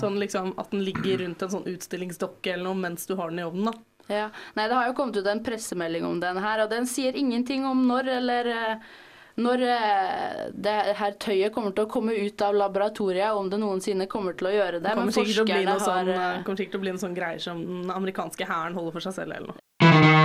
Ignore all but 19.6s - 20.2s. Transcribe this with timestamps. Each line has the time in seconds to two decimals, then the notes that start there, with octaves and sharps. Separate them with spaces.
19.82 E3
19.92 D#3
20.03 D#3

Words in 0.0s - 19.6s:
Sånn liksom at den ligger rundt en sånn utstillingsdokke eller noe mens du har den i ovnen, da. Ja. Nei, det har jo kommet ut en pressemelding om den her, og den sier ingenting om når eller eh, når eh, det her tøyet kommer til å komme ut av laboratoriet, om det noensinne kommer til å gjøre det. Det kommer Men sikkert, til å bli noen sånn, har eh, kommer sikkert til å bli en sånn greier som den amerikanske hæren holder for seg selv eller noe.